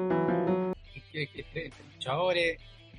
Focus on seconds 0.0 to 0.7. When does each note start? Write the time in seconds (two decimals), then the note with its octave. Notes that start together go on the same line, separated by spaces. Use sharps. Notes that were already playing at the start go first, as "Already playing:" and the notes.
Already playing: F#3
0.10 E3
0.28 F3
0.47 F#3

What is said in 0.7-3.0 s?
entre, luchadores.